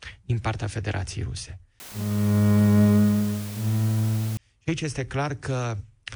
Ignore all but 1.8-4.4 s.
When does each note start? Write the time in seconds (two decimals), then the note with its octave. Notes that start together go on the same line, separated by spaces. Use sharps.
1.96 G#2 G#3
3.57 A2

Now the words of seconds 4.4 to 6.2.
Și aici este clar că